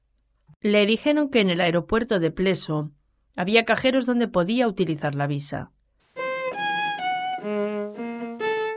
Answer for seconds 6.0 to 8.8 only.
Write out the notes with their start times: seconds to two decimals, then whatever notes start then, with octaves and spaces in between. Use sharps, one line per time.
6.18 C5
6.55 G#5
7.02 F#5
7.42 G#3
7.96 A#3
8.41 A4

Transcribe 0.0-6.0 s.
Le dijeron que en el aeropuerto de Pleso había cajeros donde podía utilizar la visa.